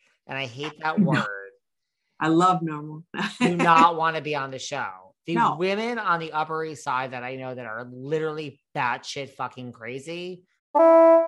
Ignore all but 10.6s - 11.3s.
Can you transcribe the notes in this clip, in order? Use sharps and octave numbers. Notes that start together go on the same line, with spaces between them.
D4
E4